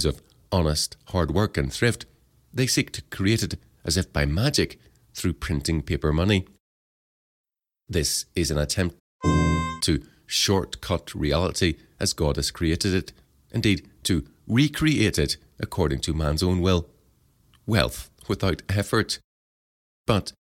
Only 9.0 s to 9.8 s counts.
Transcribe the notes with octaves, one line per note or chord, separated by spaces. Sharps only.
E1 D2 D3 C5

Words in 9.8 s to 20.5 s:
to shortcut reality as God has created it, indeed, to recreate it according to man's own will. Wealth without effort. But